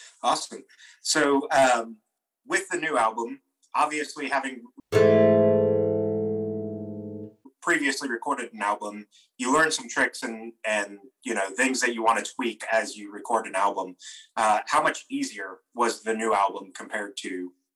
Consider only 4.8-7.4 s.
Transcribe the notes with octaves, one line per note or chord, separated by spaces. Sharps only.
G#2 E3 A3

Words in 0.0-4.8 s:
Awesome. So, um, with the new album, obviously having